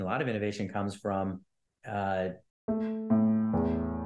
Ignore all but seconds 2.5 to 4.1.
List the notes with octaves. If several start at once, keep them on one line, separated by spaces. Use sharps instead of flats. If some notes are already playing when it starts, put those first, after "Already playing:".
A3
A2
E2